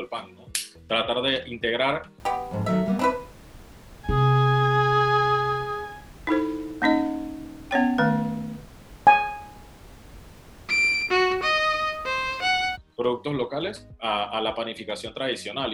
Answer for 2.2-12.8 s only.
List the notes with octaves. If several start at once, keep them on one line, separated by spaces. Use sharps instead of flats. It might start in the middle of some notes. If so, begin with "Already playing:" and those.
B3 G4
F2 G#2
D#3 F#3 A3 E5
G3 A#3 B3
C4 D4 E4 B4
C3 G#4 G#5
D#4 E4 A4 C5
A#3 C#4 D#4 D#5
B3 C#4 C#5 G5
D#3 A3 B4
G#5
D7
F#4
D#5
C5
F#5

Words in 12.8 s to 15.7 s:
productos locales a, a, la panificación tradicional.